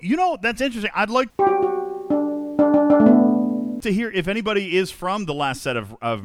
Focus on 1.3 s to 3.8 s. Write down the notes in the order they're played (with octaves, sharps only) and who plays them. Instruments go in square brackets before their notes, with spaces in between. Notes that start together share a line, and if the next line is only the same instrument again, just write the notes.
[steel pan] G4
F#4
F#4
D4
D4
D4
D4
A3
B3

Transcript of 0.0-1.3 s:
you know, that's interesting. I'd like